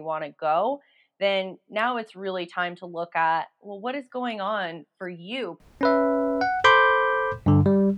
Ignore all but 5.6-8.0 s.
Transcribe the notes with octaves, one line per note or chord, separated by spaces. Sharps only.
C#4 B4 E5
F#5
A4 C5 B5 C6 D6 G6
G2 D3
G3